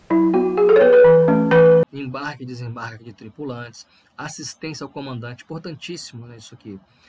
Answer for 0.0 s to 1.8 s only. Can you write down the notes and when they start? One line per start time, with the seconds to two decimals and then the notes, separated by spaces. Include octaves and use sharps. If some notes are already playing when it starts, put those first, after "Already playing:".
0.10 F#3 E4
0.34 B3 F#4
0.57 F#3 G#4
0.69 A4
0.76 C#5
0.81 B3 B4
0.93 B4
1.04 E3
1.28 A3 C#4
1.51 E3 B4